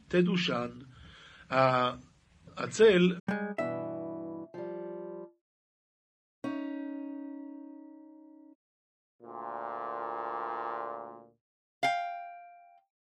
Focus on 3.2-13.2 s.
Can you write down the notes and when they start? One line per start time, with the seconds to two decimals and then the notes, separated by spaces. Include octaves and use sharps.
3.28 G3 G#3
3.58 G2 B2 E3 E5
4.54 F3 G3
6.44 C#4 D#4
9.22 D2 A#2
11.83 F5 G5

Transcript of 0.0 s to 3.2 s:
תדושן. העצל